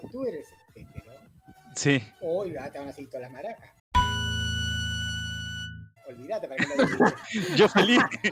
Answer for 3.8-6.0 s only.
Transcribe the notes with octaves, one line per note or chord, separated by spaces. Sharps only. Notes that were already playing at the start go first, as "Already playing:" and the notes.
E2 A2 B5 F#6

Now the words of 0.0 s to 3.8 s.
Tú eres Sí. Hoy te van a seguir todas las maracas.